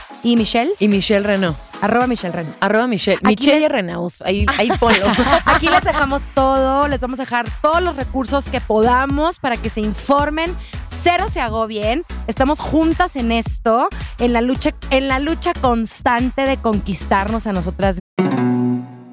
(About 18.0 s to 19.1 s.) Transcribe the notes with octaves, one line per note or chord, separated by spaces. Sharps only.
F#3
C#3
C3
B2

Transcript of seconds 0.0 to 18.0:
Y Michelle, Y Michelle Renaud. Arroba Michelle Ren. Arroba Michelle. Aquí Michelle Renaud. Ahí, ahí ponlo. Aquí les dejamos todo, les vamos a dejar todos los recursos que podamos para que se informen, cero se agobien. Estamos juntas en esto, en la lucha, en la lucha constante de conquistarnos a nosotras